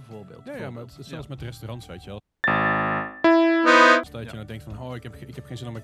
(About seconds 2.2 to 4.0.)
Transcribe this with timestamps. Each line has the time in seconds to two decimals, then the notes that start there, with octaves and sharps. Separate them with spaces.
2.44 G#1 A6
3.24 E4
3.65 B3 D#4 C5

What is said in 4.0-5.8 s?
Stel dat je nou denkt van, oh, ik heb, ik heb geen zin om mijn